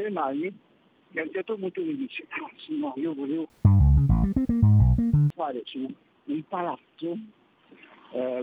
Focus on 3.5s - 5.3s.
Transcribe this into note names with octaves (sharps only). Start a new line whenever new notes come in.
G2
C#2
C#3
A1
G3
C4
A#3
G#2
B1
A#3
D3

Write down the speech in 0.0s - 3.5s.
dei Magni che a un certo punto mi dice, ah, sì, no, io volevo